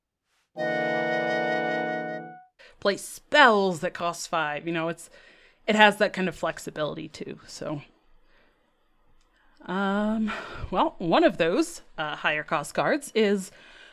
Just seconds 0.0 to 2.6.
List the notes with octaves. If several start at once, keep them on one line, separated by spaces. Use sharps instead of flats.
D3 E3 A#3 D#5 F#5